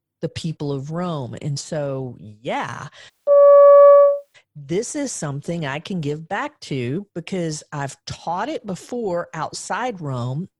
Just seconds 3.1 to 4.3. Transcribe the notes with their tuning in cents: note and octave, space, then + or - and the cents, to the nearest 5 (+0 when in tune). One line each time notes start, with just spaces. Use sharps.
C#5 +45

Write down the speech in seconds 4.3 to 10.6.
this is something I can give back to because I've taught it before outside Roam